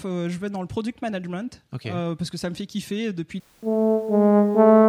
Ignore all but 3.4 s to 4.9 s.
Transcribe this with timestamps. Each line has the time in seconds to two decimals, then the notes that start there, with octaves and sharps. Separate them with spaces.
3.64 A3
4.10 G#3
4.56 A3